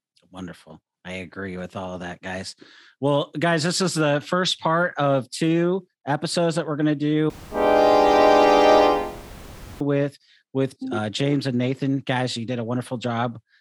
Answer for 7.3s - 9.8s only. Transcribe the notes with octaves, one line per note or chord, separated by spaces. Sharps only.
G#3 B3 D4 D#4 F4 G4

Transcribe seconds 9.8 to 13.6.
with with uh, James and Nathan. Guys, you did a wonderful job